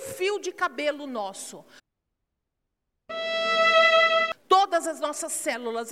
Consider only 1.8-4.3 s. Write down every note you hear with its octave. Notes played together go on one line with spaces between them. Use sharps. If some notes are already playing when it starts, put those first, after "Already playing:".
E5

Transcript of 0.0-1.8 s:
fio de cabelo nosso.